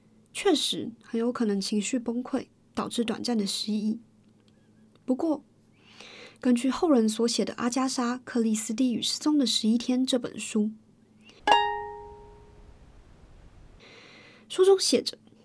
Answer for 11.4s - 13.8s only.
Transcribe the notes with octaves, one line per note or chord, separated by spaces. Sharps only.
G#4 A#5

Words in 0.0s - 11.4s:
确实很有可能情绪崩溃，导致短暂的失忆。不过，根据后人所写的《阿加莎·克里斯蒂与失踪的十一天》这本书，